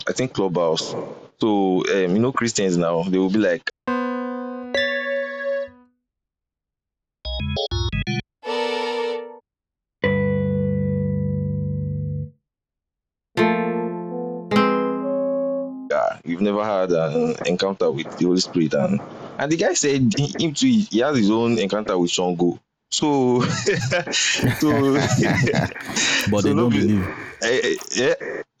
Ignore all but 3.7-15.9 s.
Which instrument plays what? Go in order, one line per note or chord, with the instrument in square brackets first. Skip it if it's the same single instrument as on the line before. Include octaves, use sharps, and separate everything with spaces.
[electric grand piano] B3 [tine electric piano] C5
[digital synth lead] C#5 [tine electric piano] A6 B6
[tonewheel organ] B1 D#5 G#5
E2 C#3 G#3
G#4 A4 C#5 D#5 F5 G5
C#2 F#2 A2 F4 G#5 A#5
G#1 G#2 C#3 E3 G#3
B2 D3 G3 G#3 F4 F#5
[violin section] B3 A4 A#4 D5
[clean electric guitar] D2 G2 B4
[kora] F3 A3 [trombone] A#3
[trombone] B3
[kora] G#3 C4 [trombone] B4
[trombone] C#5